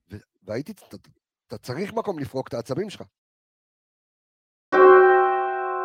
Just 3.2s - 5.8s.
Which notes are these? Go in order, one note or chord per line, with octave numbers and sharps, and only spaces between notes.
F#4 C5 E5 G5